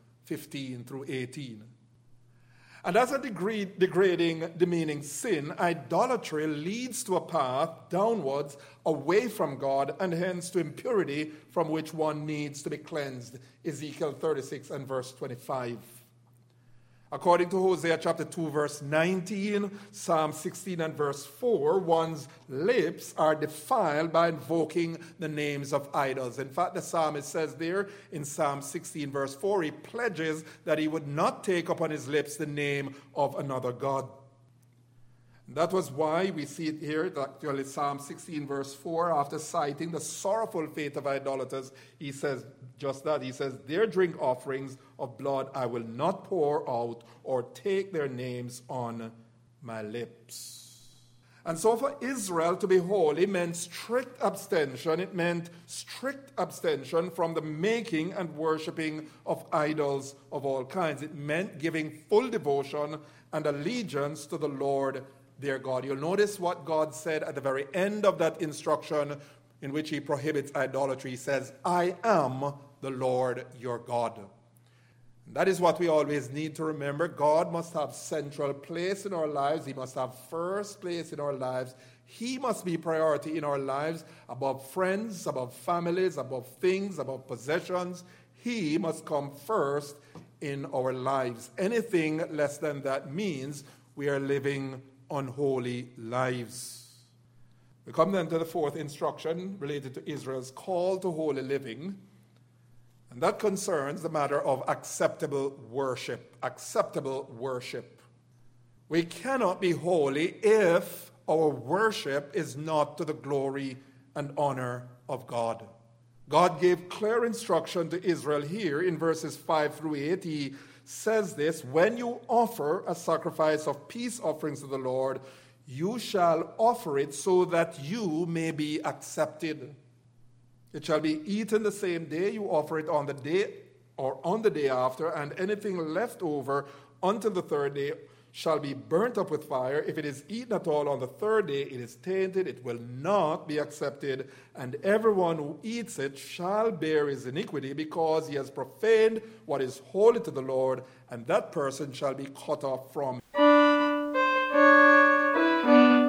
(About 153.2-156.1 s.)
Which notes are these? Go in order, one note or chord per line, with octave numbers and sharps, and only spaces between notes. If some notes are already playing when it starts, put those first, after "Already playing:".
D4 B5
C5
D4 C#5
E4 B4
B3 D4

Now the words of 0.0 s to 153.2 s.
15 through 18. And as a degrading, demeaning sin, idolatry leads to a path downwards away from God and hence to impurity from which one needs to be cleansed. Ezekiel 36 and verse 25. According to Hosea chapter 2, verse 19, Psalm 16 and verse 4, one's lips are defiled by invoking the names of idols. In fact, the psalmist says there in Psalm 16, verse 4, he pledges that he would not take upon his lips the name of another God. That was why we see it here, actually, Psalm 16, verse 4, after citing the sorrowful fate of idolaters, he says just that. He says, Their drink offerings of blood I will not pour out or take their names on my lips. And so for Israel to be holy meant strict abstention. It meant strict abstention from the making and worshipping of idols of all kinds. It meant giving full devotion and allegiance to the Lord their God. You'll notice what God said at the very end of that instruction in which he prohibits idolatry. He says, I am the Lord your God. That is what we always need to remember. God must have central place in our lives. He must have first place in our lives. He must be priority in our lives above friends, above families, above things, above possessions. He must come first in our lives. Anything less than that means we are living unholy lives. We come then to the fourth instruction related to Israel's call to holy living. And that concerns the matter of acceptable worship. Acceptable worship. We cannot be holy if our worship is not to the glory and honor of God. God gave clear instruction to Israel here in verses 5 through 8. He says this When you offer a sacrifice of peace offerings to the Lord, you shall offer it so that you may be accepted. It shall be eaten the same day you offer it on the day or on the day after, and anything left over until the third day shall be burnt up with fire. If it is eaten at all on the third day, it is tainted, it will not be accepted, and everyone who eats it shall bear his iniquity, because he has profaned what is holy to the Lord, and that person shall be cut off from